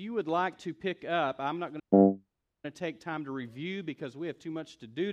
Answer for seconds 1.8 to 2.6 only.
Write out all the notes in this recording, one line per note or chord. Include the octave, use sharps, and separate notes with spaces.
G2